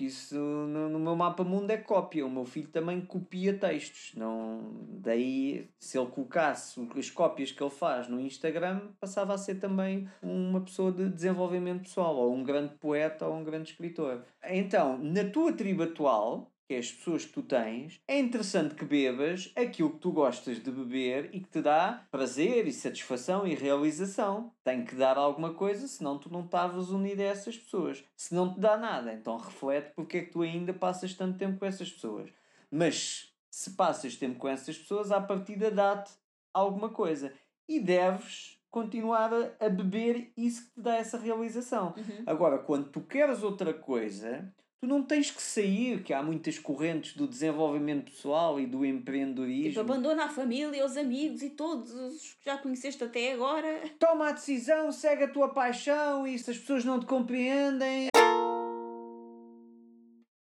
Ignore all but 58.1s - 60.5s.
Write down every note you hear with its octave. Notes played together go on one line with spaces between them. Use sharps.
A#3 F4 A4 A#4